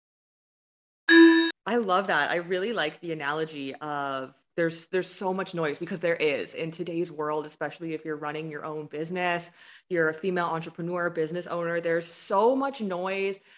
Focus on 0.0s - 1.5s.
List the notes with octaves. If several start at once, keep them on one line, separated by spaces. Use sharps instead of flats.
E4 G#6 A6